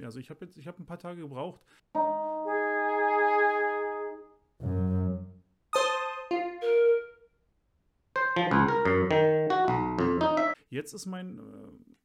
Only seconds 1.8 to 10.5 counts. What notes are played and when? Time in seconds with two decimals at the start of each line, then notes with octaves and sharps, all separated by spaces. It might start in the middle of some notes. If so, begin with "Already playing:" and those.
1.95 D#4
2.45 G#4
4.61 F#2
5.73 C5 A5 D#6
6.31 F4
6.61 A#4
8.16 C5
8.36 F3
8.51 C#2
8.68 A#4
8.85 F#2
9.11 D#3
9.50 F#4
9.68 B1
9.99 F2
10.21 D#4
10.37 E5